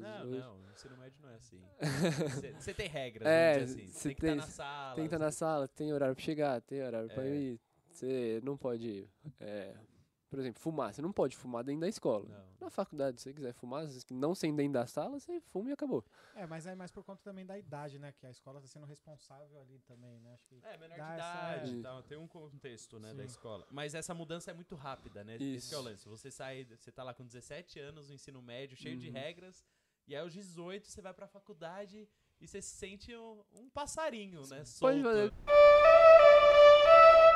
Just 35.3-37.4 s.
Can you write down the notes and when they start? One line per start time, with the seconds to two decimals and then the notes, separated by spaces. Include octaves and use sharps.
35.50 D5
35.85 E5
36.19 D5
36.54 D5
36.88 E5